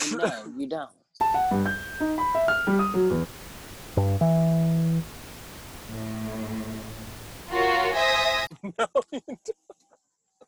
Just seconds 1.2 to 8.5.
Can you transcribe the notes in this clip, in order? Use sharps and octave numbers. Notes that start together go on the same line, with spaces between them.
A5
F#5
G2
G6
D#4
B5
E5
F6
G3
D#6
F#3
E2
G2
E3
A2
F4 F#4 A#4 C#5
C5 E5 G#5 D#6 A#6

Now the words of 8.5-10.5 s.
No,